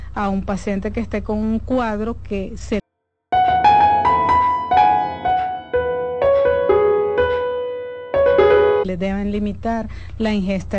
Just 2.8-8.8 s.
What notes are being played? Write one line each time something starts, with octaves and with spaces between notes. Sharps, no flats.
F#5
F#5
G#5
G#5
B5
B5
F#5
G#5
F#5
B4
C#5
B4
G#4
B4
C#5
B4
G#4
B4